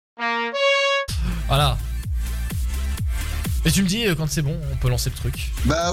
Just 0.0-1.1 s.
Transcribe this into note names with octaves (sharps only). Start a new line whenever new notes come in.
A#3
C#5